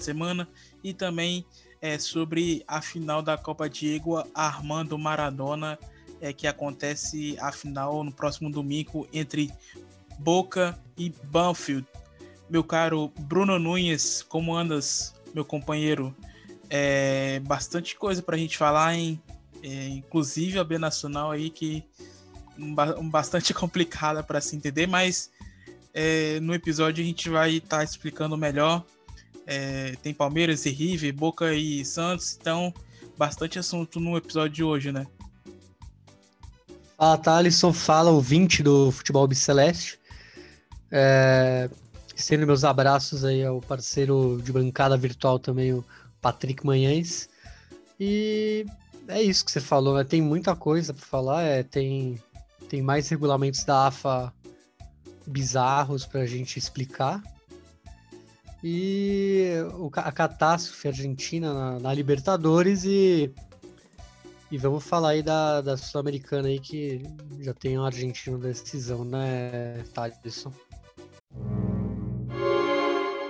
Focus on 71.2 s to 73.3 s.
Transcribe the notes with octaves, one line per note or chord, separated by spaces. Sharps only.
B1 G#2
D4 F4 G4 G#4 C#5 C6